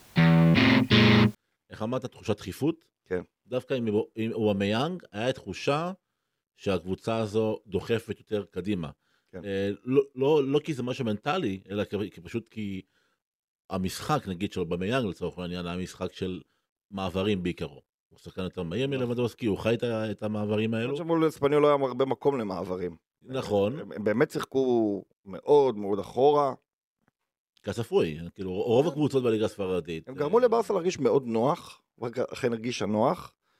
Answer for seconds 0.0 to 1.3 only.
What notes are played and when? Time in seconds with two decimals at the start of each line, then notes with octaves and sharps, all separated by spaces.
0.17 E2
0.56 A2 C3
0.91 A#2 G#3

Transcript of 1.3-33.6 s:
איך אמרת, תחושת דחיפות? כן. דווקא עם, עם אובמיאנג היה תחושה שהקבוצה הזו דוחפת יותר קדימה. כן. אה, לא, לא, לא כי זה משהו מנטלי, אלא כי, כי פשוט כי המשחק, נגיד, של אובמיאנג לצורך העניין, היה משחק של מעברים בעיקרו. הוא שחקן יותר מהיר מלבנדובסקי, הוא חי את, המעברים האלו. שמול אספניול לא היה הרבה מקום למעברים. נכון, הם הם באמת שיחקו מאוד מאוד אחורה. כצפוי, כאילו רוב הקבוצות בליגה הספרדית. הם גרמו לברסה להרגיש מאוד נוח, רק אכן הרגישה נוח,